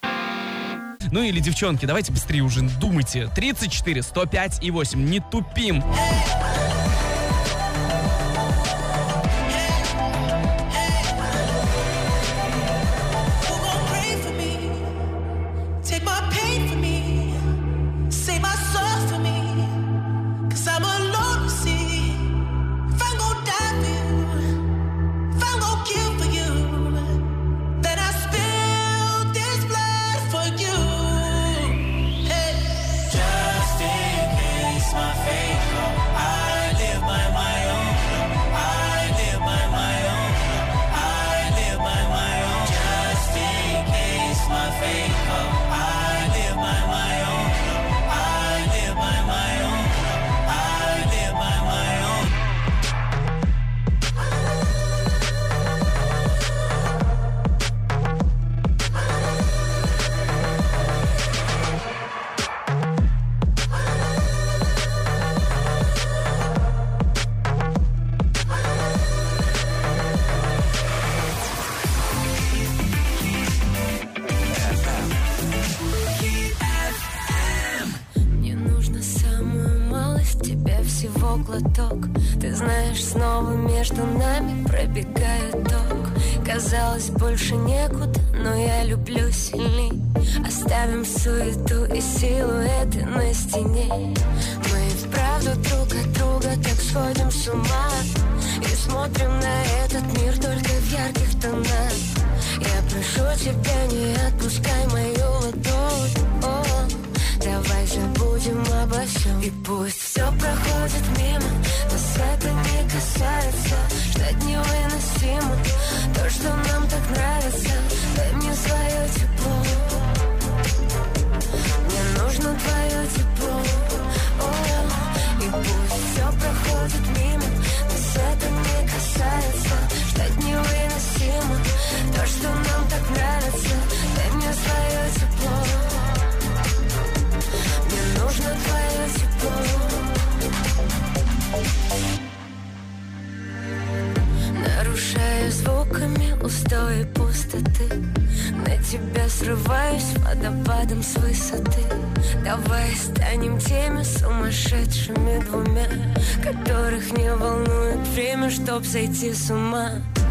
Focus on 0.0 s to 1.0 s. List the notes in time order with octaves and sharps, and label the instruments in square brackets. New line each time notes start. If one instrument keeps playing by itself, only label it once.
[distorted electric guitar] G2 F3 [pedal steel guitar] A#3 C4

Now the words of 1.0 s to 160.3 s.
Ну или девчонки, давайте быстрее уже думайте. 34 105 и 8. Не тупим. Больше некуда, но я люблю сильней. Оставим суету и силуэты на стене. Мы вправду друг от друга так сходим с ума. И смотрим на этот мир только в ярких тонах. Я прошу тебя, не отпускай мою ладонь. О, Давай забудем обо всем И пусть все проходит мимо Нас это не касается Ждать невыносимо. То, что нам так нравится Дай мне свое тепло. Мне нужно твое тепло. О, И пусть все проходит мимо Нас это не касается Ждать невыносимо. То, что нам так нравится Дай мне свое тепло. Мне нужно твое тепло Нарушая звуками устои пустоты. На тебя срываюсь водопадом с высоты. Давай станем теми сумасшедшими двумя Которых не волнует время, чтоб сойти с ума.